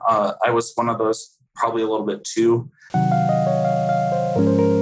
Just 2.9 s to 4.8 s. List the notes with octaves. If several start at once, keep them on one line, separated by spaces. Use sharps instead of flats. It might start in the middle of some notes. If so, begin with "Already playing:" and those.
C3 D#3 F#3 F#5
F5
D#5
C#5
F5
F5
C5
G#2 F3 G#3 C#4 A#4
C5
A#4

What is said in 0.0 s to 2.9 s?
Uh, I was one of those probably a little bit too